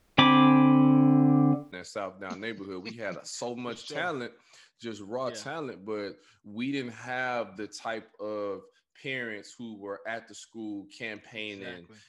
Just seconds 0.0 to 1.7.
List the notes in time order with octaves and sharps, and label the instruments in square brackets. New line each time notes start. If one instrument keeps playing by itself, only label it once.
[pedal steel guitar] D3 C4 G#5 B5 D6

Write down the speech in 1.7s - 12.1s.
that South Down neighborhood, we had so much sure. talent, just raw Yeah. talent, but we didn't have the type of parents who were at the school campaigning exactly.